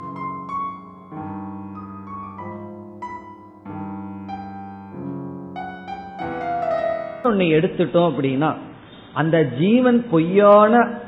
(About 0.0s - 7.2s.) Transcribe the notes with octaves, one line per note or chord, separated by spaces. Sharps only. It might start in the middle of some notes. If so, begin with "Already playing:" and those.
Already playing: F#2 C#3 E3 C6
C6
C#6
G2 D#3
D#6
C#6
D6
G#2 F3 B5
B5
G2 D#3
G5
F#2 C#3 F3
F#5
G5
E2 C3 E3 F#5
F5
E5
D#5
E5